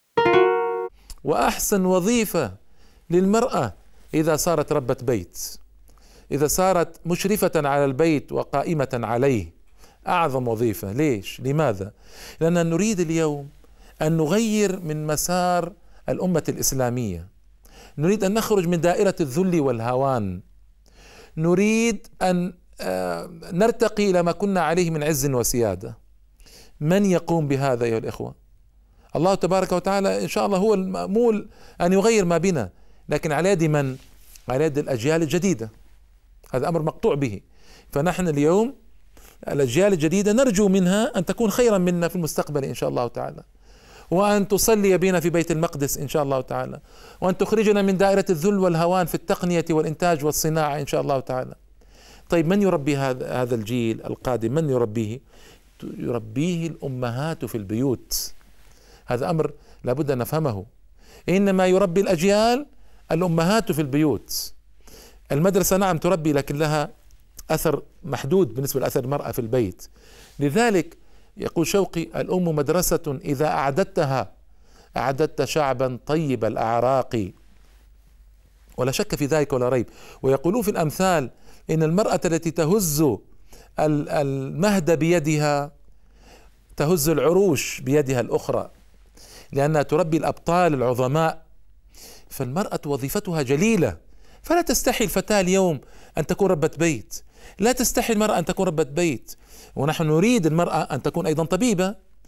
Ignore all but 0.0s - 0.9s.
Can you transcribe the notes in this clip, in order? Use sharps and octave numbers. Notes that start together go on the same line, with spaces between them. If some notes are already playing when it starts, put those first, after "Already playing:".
A#4
F4
F#4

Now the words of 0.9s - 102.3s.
وأحسن وظيفة للمرأة إذا صارت ربة بيت. إذا صارت مشرفة على البيت وقائمة عليه. أعظم وظيفة. ليش؟ لماذا؟ لاننا نريد اليوم أن نغير من مسار الأمة الإسلامية. نريد أن نخرج من دائرة الذل والهوان. نريد أن آه، نرتقي إلى ما كنا عليه من عز وسيادة. من يقوم بهذا أيها الإخوة؟ الله تبارك وتعالى إن شاء الله هو المأمول أن يغير ما بنا. لكن على يد من؟ على يد الأجيال الجديدة. هذا أمر مقطوع به. فنحن اليوم الأجيال الجديدة نرجو منها أن تكون خيرا منا في المستقبل إن شاء الله تعالى. وأن تصلي بنا في بيت المقدس إن شاء الله تعالى. وأن تخرجنا من دائرة الذل والهوان في التقنية والإنتاج والصناعة إن شاء الله تعالى. طيب من يربي هذا هذا الجيل القادم؟ من يربيه؟ يربيه الأمهات في البيوت. هذا أمر لابد أن نفهمه. إنما يربي الأجيال الأمهات في البيوت. المدرسة نعم تربي لكن لها أثر محدود بالنسبة لأثر المرأة في البيت. لذلك يقول شوقي الأم مدرسة إذا أعددتها أعددت شعبا طيب الأعراق. ولا شك في ذلك ولا ريب. ويقولون في الأمثال إن المرأة التي تهز المهد بيدها تهز العروش بيدها الأخرى لأنها تربي الأبطال العظماء فالمرأة وظيفتها جليلة. فلا تستحي الفتاة اليوم أن تكون ربة بيت. لا تستحي المرأة أن تكون ربة بيت. ونحن نريد المرأة أن تكون أيضا طبيبة.